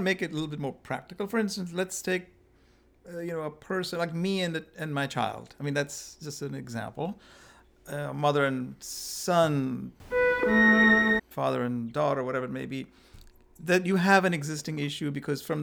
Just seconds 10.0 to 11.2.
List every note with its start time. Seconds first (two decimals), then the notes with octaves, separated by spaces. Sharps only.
10.13 B4
10.47 A3 A#6